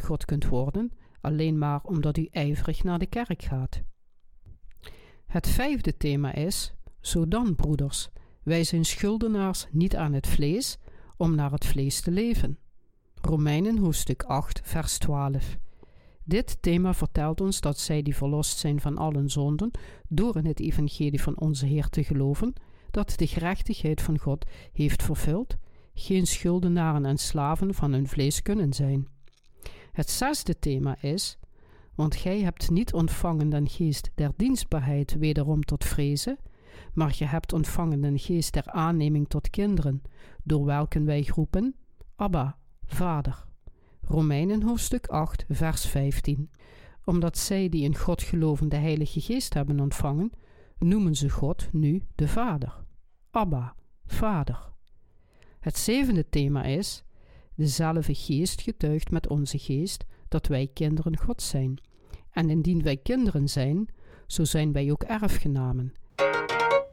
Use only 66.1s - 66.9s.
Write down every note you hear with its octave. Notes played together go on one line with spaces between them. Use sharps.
D#3 G#3 C#5
A#4
D#3 F#3 A#3 A#4
A#4
C#5